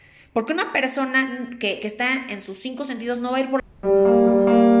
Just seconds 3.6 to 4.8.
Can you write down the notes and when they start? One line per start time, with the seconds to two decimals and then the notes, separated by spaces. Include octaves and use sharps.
3.83 G3
4.05 A#3
4.26 G3
4.47 A#3